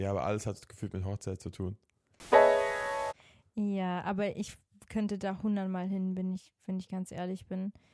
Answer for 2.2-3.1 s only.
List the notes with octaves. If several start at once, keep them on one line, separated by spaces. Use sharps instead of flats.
G#4 B4 C#5 D#5 E5 A5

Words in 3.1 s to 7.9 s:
Ja, aber ich könnte da hundertmal hin, bin ich, wenn ich ganz ehrlich bin.